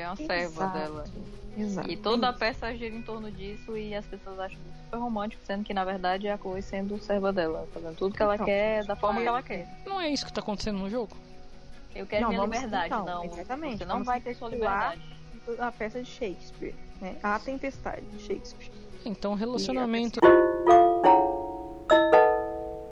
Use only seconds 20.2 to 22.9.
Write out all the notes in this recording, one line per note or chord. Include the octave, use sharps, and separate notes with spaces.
E4 F4 G4 C5 D#5
F4 A4 F5 D6
D4 E4 G#4 C#5 F#5 A#5
E4 D#5 E6
A4 B4 D#5 F#5 A5